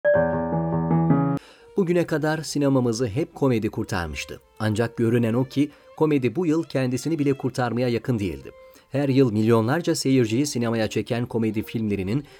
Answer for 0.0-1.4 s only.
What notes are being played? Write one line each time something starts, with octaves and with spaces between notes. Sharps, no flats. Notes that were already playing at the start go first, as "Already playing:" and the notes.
D5
E2 C#5
E2
E3
E2
E3
C#3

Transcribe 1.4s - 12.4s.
Bugüne kadar sinemamızı hep komedi kurtarmıştı. Ancak görünen o ki komedi bu yıl kendisini bile kurtarmaya yakın değildi. Her yıl milyonlarca seyirciyi sinemaya çeken komedi filmlerinin